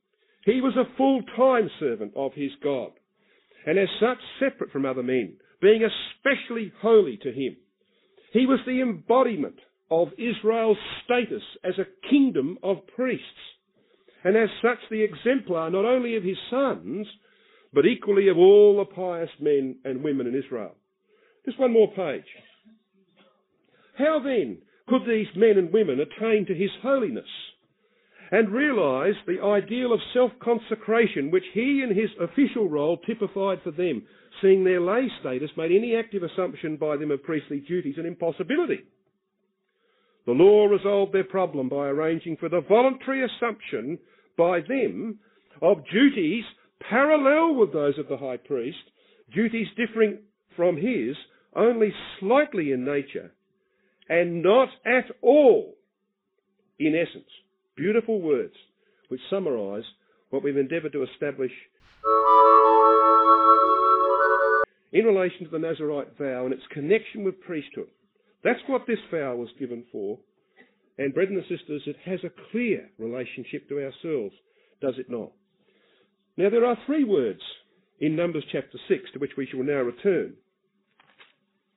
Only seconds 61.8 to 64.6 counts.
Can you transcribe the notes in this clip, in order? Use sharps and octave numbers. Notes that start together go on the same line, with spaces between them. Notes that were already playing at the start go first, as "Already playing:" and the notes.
E4 A4 C#5 C#6 E6
B5 D6
C#6 E6
A5 C#6
C#6 E6
F#4 A4 C#5
C#6 E6
B5 D6
D6 F#6
C#6 E6
D6 F#6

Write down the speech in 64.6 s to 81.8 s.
in relation to the Nazarite vow and its connection with priesthood. That's what this vow was given for. And brethren and sisters, it has a clear relationship to ourselves, does it not? Now there are three words in Numbers chapter 6 to which we shall now return,